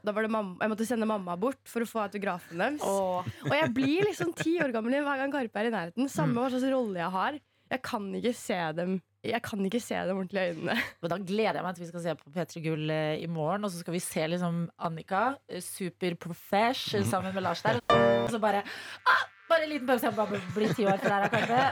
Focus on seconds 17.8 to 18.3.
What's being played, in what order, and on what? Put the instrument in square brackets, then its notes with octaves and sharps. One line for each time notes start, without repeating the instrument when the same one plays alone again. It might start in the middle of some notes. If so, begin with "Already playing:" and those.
[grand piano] A#2 G3 A#3 D5